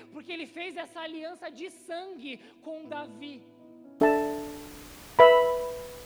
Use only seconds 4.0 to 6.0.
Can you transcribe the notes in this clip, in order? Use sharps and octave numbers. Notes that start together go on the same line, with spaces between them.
D4 A4 E5 A5
B4 E5 B5